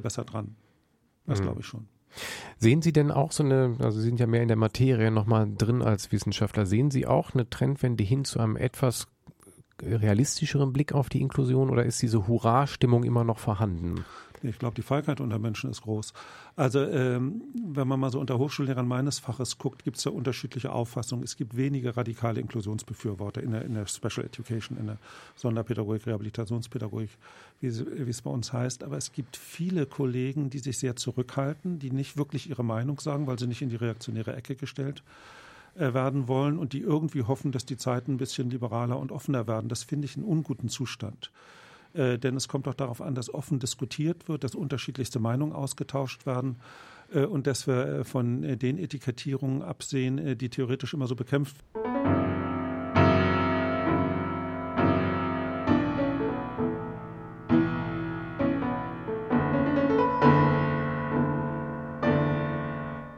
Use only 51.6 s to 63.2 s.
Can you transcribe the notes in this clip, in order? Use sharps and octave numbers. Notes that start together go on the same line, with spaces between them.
A3
B3
C#4
G#1 F#2 C#3 E3 D4
G#1 F#2 C#3 E3
G#1 F#2 C#3 E3 E4
G#1 F#2 C#3 E3
B1 A2 E3 D4
C#4
A3
B3
B1 A2 E3 A3
B1 A2 E3
B1 A2 E3 C#4
B3
A3
F#1 E2 D3 B3
C#4
D4
C#4
A4
B4
F#1 E2 D3 B4
F#1 E2 D3
F#1 E2 D3 D5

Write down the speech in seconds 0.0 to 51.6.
besser dran. Das mhm. glaube ich schon. Sehen Sie denn auch so eine, also Sie sind ja mehr in der Materie nochmal drin als Wissenschaftler, sehen Sie auch eine Trendwende hin zu einem etwas realistischeren Blick auf die Inklusion oder ist diese Hurra-Stimmung immer noch vorhanden? Ich glaube, die Feigheit unter Menschen ist groß. Also ähm, wenn man mal so unter Hochschullehrern meines Faches guckt, gibt es ja unterschiedliche Auffassungen. Es gibt wenige radikale Inklusionsbefürworter in der, in der Special Education, in der Sonderpädagogik, Rehabilitationspädagogik, wie, wie es bei uns heißt. Aber es gibt viele Kollegen, die sich sehr zurückhalten, die nicht wirklich ihre Meinung sagen, weil sie nicht in die reaktionäre Ecke gestellt äh, werden wollen und die irgendwie hoffen, dass die Zeiten ein bisschen liberaler und offener werden. Das finde ich einen unguten Zustand. Äh, denn es kommt auch darauf an, dass offen diskutiert wird, dass unterschiedlichste Meinungen ausgetauscht werden äh, und dass wir äh, von äh, den Etikettierungen absehen, die theoretisch immer so bekämpft